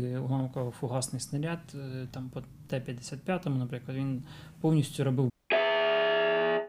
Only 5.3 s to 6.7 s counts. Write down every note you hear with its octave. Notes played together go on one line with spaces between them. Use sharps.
G#4 E5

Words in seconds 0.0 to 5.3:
уламково-фугасний снаряд е, там по Т-55, наприклад, він повністю робив